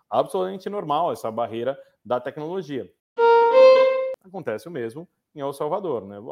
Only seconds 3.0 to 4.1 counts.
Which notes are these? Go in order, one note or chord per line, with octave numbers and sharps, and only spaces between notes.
A#4
C5